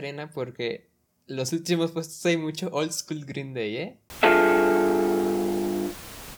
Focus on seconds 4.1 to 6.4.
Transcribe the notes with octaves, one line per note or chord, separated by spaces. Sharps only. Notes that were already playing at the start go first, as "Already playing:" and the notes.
G2 F4 G#4 A4 E5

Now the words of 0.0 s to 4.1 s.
arena porque los últimos puestos hay mucho old school Green Day, ¿eh?